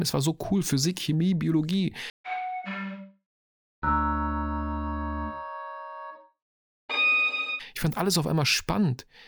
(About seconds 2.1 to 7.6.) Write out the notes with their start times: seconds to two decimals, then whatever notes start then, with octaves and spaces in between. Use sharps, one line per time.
2.26 F#5
2.65 G3
3.83 D2 D#4 C#5 A#5 E6 F#6
6.90 D#6